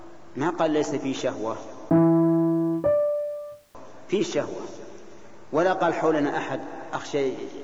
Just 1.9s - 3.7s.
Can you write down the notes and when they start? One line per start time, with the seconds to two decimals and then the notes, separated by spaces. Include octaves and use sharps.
1.91 E3
2.84 D5